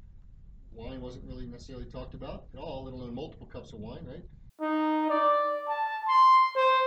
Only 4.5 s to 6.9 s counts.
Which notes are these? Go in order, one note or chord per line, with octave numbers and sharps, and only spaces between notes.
D#4
D5
A5
C6
C5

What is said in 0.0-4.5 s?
Wine wasn't really necessarily talked about at all, let alone multiple cups of wine, right?